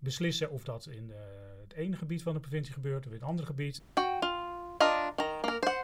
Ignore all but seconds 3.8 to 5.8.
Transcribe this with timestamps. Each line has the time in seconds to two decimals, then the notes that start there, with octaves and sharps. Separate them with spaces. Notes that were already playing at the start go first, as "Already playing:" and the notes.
3.97 F#4 G5
4.22 F4
4.80 D4 F4 A#4 D#5
5.18 D#3 A#5
5.44 A#3 A#4
5.63 C5 F#5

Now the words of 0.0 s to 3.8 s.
beslissen of dat in de, het ene gebied van de provincie gebeurt of in het andere gebied.